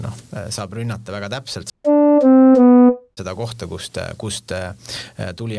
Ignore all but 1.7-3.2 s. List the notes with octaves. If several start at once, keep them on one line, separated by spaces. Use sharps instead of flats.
D4
C4
B3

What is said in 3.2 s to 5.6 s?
seda kohta, kust, kust äh, tuli